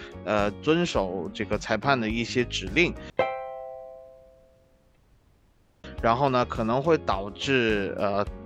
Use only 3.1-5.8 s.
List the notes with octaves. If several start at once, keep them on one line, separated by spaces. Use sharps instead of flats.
C5 E5 G5